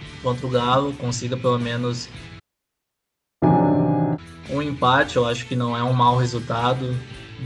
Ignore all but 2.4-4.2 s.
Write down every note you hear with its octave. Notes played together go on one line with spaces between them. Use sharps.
A1 C3 D#3 F#3 D4 G#5